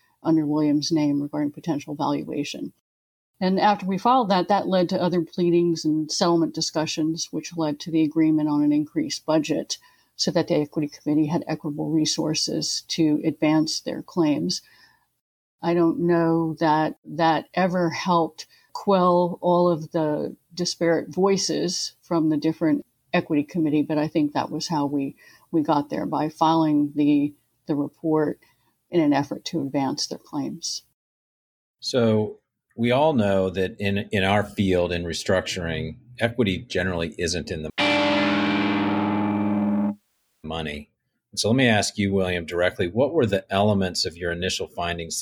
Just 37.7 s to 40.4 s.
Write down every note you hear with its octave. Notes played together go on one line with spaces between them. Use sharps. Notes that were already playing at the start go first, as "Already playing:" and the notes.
G#2 D4